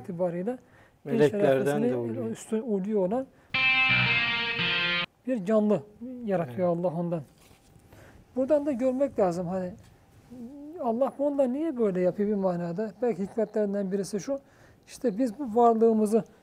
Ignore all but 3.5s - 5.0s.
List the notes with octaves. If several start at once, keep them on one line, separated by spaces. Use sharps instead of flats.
C4
B1
A#3
F3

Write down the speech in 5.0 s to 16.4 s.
bir canlı yaratıyor Allah ondan. Buradan da görmek lazım hani Allah bununla niye böyle yapıyor bir manada? Belki hikmetlerinden birisi şu. İşte biz bu varlığımızı